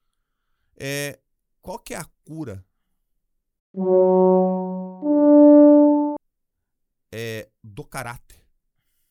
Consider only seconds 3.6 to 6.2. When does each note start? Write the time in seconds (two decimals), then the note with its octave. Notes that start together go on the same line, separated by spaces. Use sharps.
3.78 F#3
5.04 D4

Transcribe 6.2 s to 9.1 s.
é, do caráter?